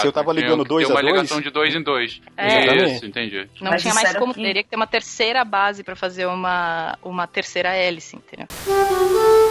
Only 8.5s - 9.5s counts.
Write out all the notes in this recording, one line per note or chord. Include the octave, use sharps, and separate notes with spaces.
G4
F#4
A4